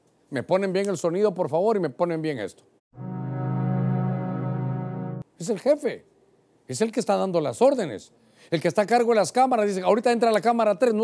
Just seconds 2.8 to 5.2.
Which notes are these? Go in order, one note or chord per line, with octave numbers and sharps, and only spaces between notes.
C3 D#3 F#3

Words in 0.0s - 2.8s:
Me ponen bien el sonido, por favor, y me ponen bien esto.